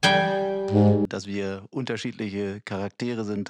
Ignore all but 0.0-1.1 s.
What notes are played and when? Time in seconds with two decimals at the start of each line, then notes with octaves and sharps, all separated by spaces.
0.03 G3 G5 G#5
0.71 G#2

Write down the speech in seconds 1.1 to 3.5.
dass wir unterschiedliche Charaktere sind,